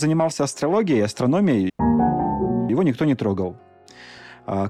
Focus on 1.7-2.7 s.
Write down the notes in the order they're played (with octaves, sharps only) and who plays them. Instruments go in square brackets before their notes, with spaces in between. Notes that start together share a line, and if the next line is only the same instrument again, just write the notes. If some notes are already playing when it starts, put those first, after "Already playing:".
[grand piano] D#2 G#5 A#5
D3 F3 F#5 G#5
C#2 G5 A5
B2 F#3 A#3